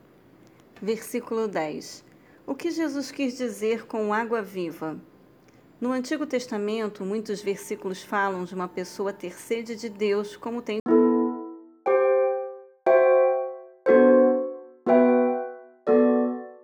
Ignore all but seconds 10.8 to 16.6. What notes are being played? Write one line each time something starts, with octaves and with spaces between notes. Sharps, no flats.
B3 E4 A4
G4 C5 G5
F#4 C5 E5 G5
B3 D4 F#4 A4 C5
B3 F#4 B4 E5 G5
B3 F#4 A4 D5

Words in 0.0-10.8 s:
Versículo 10. O que Jesus quis dizer com água viva? No Antigo Testamento, muitos versículos falam de uma pessoa ter sede de Deus como tem